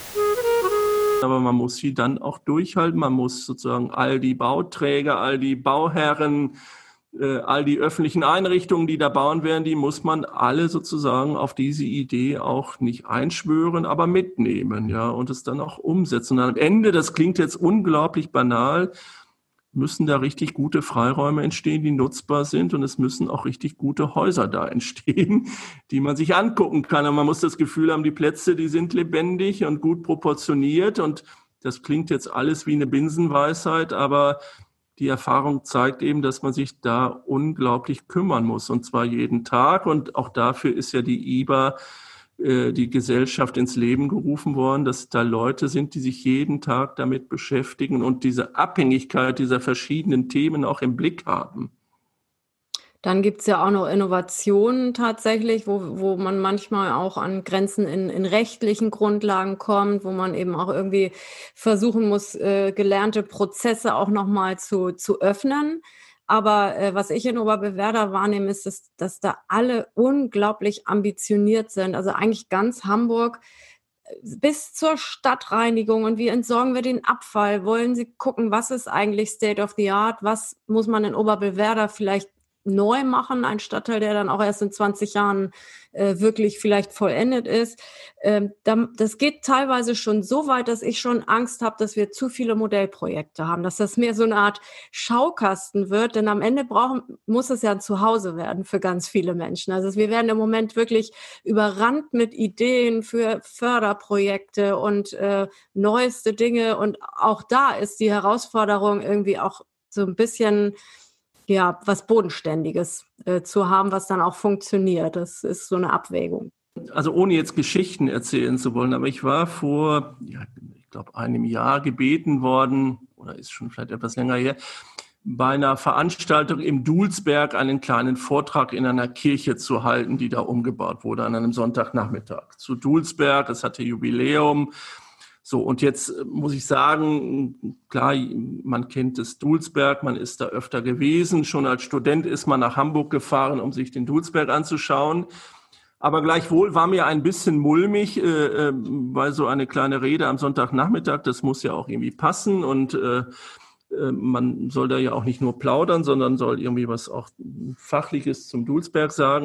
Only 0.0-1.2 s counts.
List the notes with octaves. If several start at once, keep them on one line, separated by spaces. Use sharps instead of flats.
G#4
B4
A#4
F#4
G#4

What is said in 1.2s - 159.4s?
aber man muss sie dann auch durchhalten. Man muss sozusagen all die Bauträger, all die Bauherren, äh, all die öffentlichen Einrichtungen, die da bauen werden, die muss man alle sozusagen auf diese Idee auch nicht einschwören, aber mitnehmen, ja, und es dann auch umsetzen. Und am Ende, das klingt jetzt unglaublich banal, müssen da richtig gute Freiräume entstehen, die nutzbar sind und es müssen auch richtig gute Häuser da entstehen, die man sich angucken kann. Und man muss das Gefühl haben, die Plätze, die sind lebendig und gut proportioniert und das klingt jetzt alles wie eine Binsenweisheit, aber die Erfahrung zeigt eben, dass man sich da unglaublich kümmern muss und zwar jeden Tag. Und auch dafür ist ja die IBA, äh, die Gesellschaft ins Leben gerufen worden, dass da Leute sind, die sich jeden Tag damit beschäftigen und diese Abhängigkeit dieser verschiedenen Themen auch im Blick haben. Dann gibt's ja auch noch Innovationen tatsächlich, wo, wo man manchmal auch an Grenzen in, in rechtlichen Grundlagen kommt, wo man eben auch irgendwie versuchen muss, äh, gelernte Prozesse auch nochmal zu, zu öffnen. Aber äh, was ich in Oberbewerder wahrnehme, ist, dass, dass da alle unglaublich ambitioniert sind. Also eigentlich ganz Hamburg äh, bis zur Stadtreinigung und wie entsorgen wir den Abfall? Wollen Sie gucken, was ist eigentlich State of the Art? Was muss man in Oberbewerder vielleicht neu machen, ein Stadtteil, der dann auch erst in 20 Jahren äh, wirklich vielleicht vollendet ist. Ähm, das geht teilweise schon so weit, dass ich schon Angst habe, dass wir zu viele Modellprojekte haben, dass das mehr so eine Art Schaukasten wird, denn am Ende brauchen, muss es ja ein Zuhause werden für ganz viele Menschen. Also wir werden im Moment wirklich überrannt mit Ideen für Förderprojekte und äh, neueste Dinge und auch da ist die Herausforderung irgendwie auch so ein bisschen ja, was Bodenständiges äh, zu haben, was dann auch funktioniert. Das ist so eine Abwägung. Also ohne jetzt Geschichten erzählen zu wollen, aber ich war vor, ja, ich glaube, einem Jahr gebeten worden, oder ist schon vielleicht etwas länger her, bei einer Veranstaltung im Dulsberg einen kleinen Vortrag in einer Kirche zu halten, die da umgebaut wurde an einem Sonntagnachmittag. Zu Dulsberg, es hatte Jubiläum, so, und jetzt äh, muss ich sagen, klar, man kennt das Dulsberg, man ist da öfter gewesen. Schon als Student ist man nach Hamburg gefahren, um sich den Dulsberg anzuschauen. Aber gleichwohl war mir ein bisschen mulmig, äh, äh, weil so eine kleine Rede am Sonntagnachmittag, das muss ja auch irgendwie passen und äh, äh man soll da ja auch nicht nur plaudern, sondern soll irgendwie was auch Fachliches zum Dulsberg sagen.